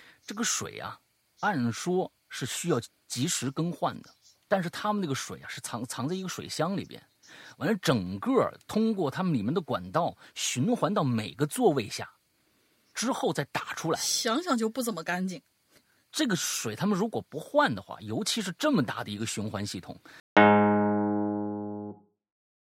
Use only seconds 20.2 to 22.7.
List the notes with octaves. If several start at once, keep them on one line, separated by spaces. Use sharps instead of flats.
G#2 D#4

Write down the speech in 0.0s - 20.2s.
这个水啊，按说是需要及时更换的，但是他们那个水啊是藏藏在一个水箱里边。完了，整个通过他们里面的管道循环到每个座位下，之后再打出来。想想就不怎么干净。这个水他们如果不换的话，尤其是这么大的一个循环系统，